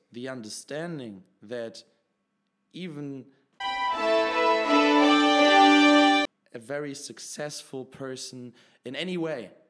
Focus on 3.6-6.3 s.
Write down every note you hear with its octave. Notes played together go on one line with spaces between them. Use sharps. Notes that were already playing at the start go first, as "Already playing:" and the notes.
Already playing: G5 B5
A3 E4 A4 E5 A5
B4 E5
D4 A4 B4 E5
D5 G5
D4 G4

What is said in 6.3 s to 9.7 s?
a very successful person in any way